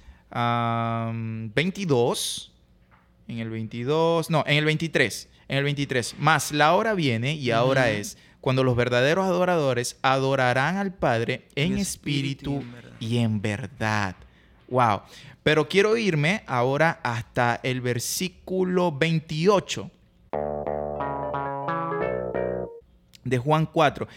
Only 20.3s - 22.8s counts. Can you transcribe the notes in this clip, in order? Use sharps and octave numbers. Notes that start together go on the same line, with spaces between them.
D2
D2
E5
C#3 D#5
D5
C#3
C#5
D5
E3 C#5
G#4
B1 A4
B1 A#4